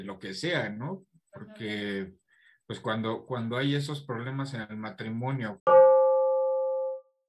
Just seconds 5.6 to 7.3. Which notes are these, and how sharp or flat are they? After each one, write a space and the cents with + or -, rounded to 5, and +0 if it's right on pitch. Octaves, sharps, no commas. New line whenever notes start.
C5 +15 A5 -45 D6 +0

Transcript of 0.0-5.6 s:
lo que sea, ¿no? Porque pues cuando, cuando hay esos problemas en el matrimonio